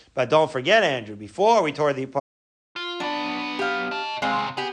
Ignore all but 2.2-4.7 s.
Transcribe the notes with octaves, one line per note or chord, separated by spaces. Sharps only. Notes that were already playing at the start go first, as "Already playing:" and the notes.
F4
F#3 B3 D4
G4 F5
D#5 A5
D#2 C3 G#3 C4 F5
B3 G4 G#4